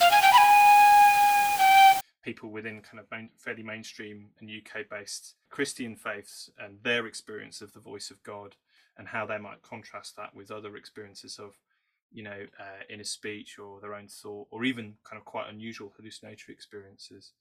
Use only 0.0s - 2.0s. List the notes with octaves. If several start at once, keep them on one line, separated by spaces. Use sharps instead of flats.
F5
G#5
G5
B5
G#5
G5